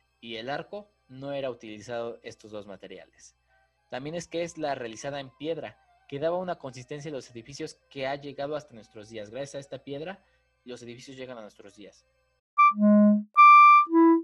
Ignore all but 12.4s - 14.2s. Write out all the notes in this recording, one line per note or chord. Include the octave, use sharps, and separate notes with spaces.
D6
G#3
D6
E4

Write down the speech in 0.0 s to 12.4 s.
y el arco, no era utilizado estos dos materiales. También es que es la realizada en piedra, que daba una consistencia a los edificios que ha llegado hasta nuestros días. Gracias a esta piedra, los edificios llegan a nuestros días.